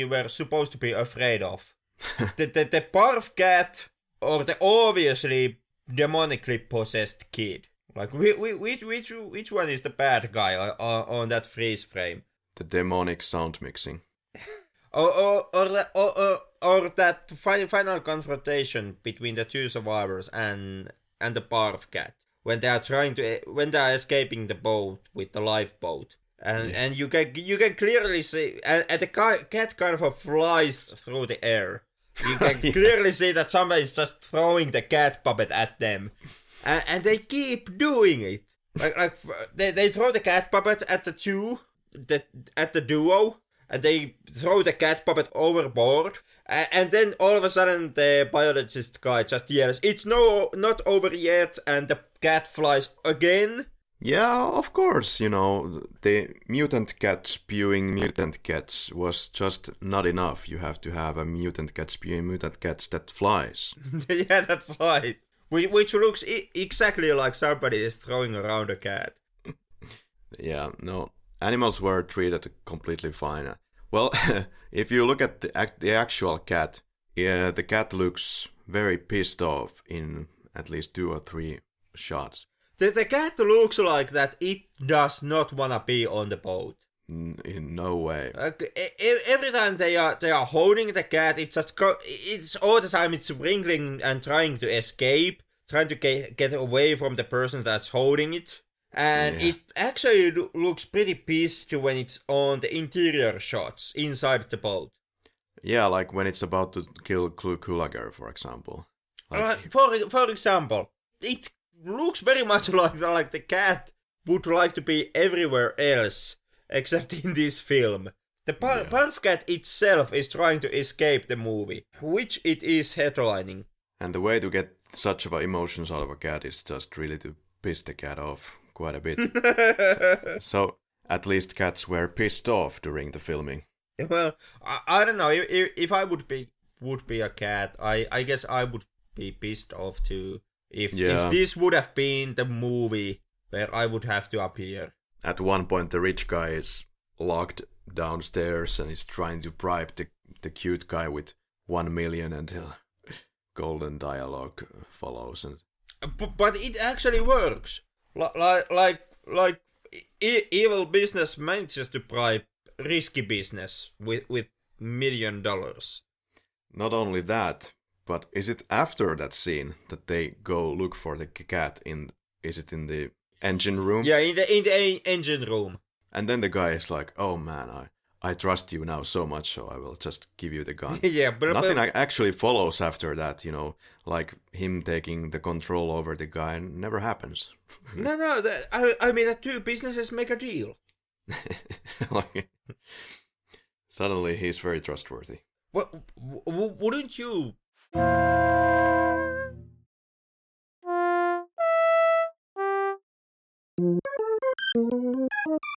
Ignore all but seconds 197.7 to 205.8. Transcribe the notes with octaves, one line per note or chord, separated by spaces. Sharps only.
E2 A#2 E4 C5 F5
F4
E5
G4
F3
C#5
A4
C5
G6
A#3
B3
C4
G#5
D#4
D6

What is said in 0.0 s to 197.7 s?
were supposed to be afraid of. The, the the barf cat or the obviously demonically possessed kid. Like which which which one is the bad guy on, on that freeze frame? The demonic sound mixing. Or or or, the, or, or, or that final final confrontation between the two survivors and and the barf cat when they are trying to when they are escaping the boat with the lifeboat. And and you can you can clearly see and, and the ca- cat kind of flies through the air. You can clearly see that somebody is just throwing the cat puppet at them, and, and they keep doing it. Like like they, they throw the cat puppet at the two, the at the duo, and they throw the cat puppet overboard. A- And then all of a sudden, the biologist guy just yells, "It's no not over yet!" And the cat flies again. Yeah, of course, you know, the mutant cat spewing mutant cats was just not enough. You have to have a mutant cat spewing mutant cats that flies. yeah, that flies. Whi- Which looks I- exactly like somebody is throwing around a cat. Yeah, no, animals were treated completely fine. Well, if you look at the, act- the actual cat, yeah, the cat looks very pissed off in at least two or three shots. The, the cat looks like that it does not wanna be on the boat. In no way. Every time they are they are holding the cat, it's just go, it's all the time it's wriggling and trying to escape, trying to get get away from the person that's holding it. And Yeah. it actually lo- looks pretty pissed when it's on the interior shots inside the boat. Yeah, like when it's about to kill Clu Gulager, for example. Like, Uh, for for example, it looks very much like like the cat would like to be everywhere else except in this film. The bar- Yeah. barf cat itself is trying to escape the movie, which it is headlining. And the way to get such of a emotions out of a cat is just really to piss the cat off quite a bit. so at least cats were pissed off during the filming. well, I, I don't know if, if if I would be would be a cat, I I guess I would be pissed off too. If Yeah. if this would have been the movie where I would have to appear. At one point, the rich guy is locked downstairs and is trying to bribe the, the cute guy with one million, and golden dialogue follows. And B- but it actually works. Li- Like like like e- evil business manages to bribe risky business with with million dollars. not only that, but is it after that scene that they go look for the cat in? Is it in the engine room? Yeah, in the in the en- engine room. And then the guy is like, "Oh man, I I trust you now so much, so I will just give you the gun." yeah, but, Nothing but actually follows after that, you know, like him taking the control over the guy never happens. no, no. I I mean, the two businesses make a deal. like, suddenly he's very trustworthy. What w- w- wouldn't you